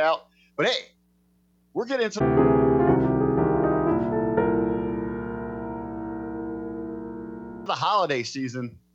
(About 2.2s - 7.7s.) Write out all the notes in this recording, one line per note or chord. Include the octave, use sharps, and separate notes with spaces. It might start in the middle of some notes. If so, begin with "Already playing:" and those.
Already playing: D2 C3 E3 G4
D2 C3 E3 G#4
G4
F4
C2 C3 D#3 F#4
G4
G#4
C2 C3 D#3 G4
F4
D#4
E4
C2 A#2 E4
A4
C2 A#2 A#4